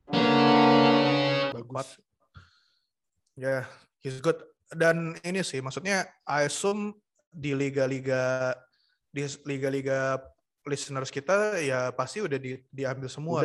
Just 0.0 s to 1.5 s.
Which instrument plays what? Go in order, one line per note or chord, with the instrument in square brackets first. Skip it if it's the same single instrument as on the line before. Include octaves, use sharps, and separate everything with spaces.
[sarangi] D3 [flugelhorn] A#3 [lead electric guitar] C#4 G#4 [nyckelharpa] B4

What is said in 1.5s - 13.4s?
bagus. Ya, he's good. Dan ini sih, maksudnya I assume di liga-liga di liga-liga listeners kita ya pasti udah di, diambil semua.